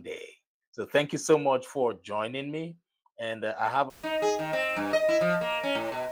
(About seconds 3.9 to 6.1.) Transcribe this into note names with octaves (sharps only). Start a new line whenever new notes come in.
D#4
G#4
D#3
C4
G2
D#5
E4
F3
A#3
C#4
A2
B2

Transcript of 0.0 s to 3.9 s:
day. So, thank you so much for joining me. And uh, I have